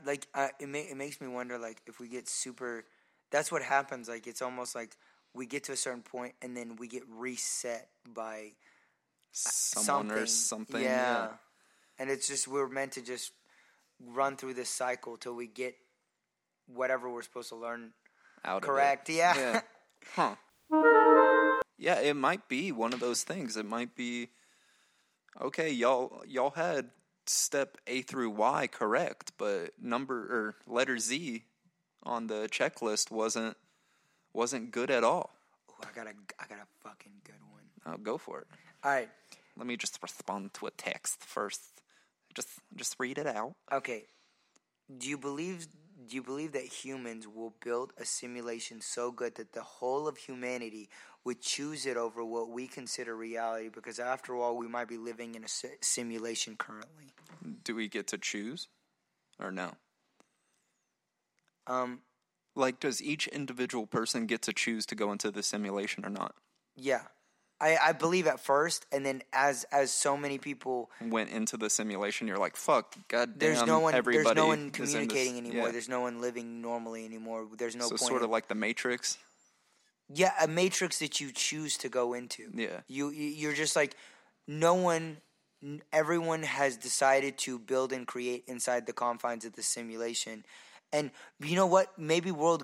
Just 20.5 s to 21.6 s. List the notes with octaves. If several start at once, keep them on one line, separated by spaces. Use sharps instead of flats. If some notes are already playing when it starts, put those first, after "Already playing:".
D#4
A#4
A4
D#4
C5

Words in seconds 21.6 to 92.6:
Yeah, it might be one of those things. It might be okay, y'all y'all had step A through Y correct, but number or letter Z on the checklist wasn't wasn't good at all. Ooh, I got a I got a fucking good one. I'll go for it. All right. Let me just respond to a text first. Just just read it out. Okay. Do you believe do you believe that humans will build a simulation so good that the whole of humanity would choose it over what we consider reality because after all we might be living in a simulation currently. Do we get to choose or no? Um Like does each individual person get to choose to go into the simulation or not? yeah. I, I believe at first and then as as so many people Went into the simulation, you're like, "Fuck, goddamn!" there's no one there's no one in this- communicating anymore. yeah. There's no one living normally anymore. There's no so point. sort of like the Matrix. Yeah, a matrix that you choose to go into. Yeah. You you- you're just like no one everyone has decided to build and create inside the confines of the simulation. And you know what? Maybe world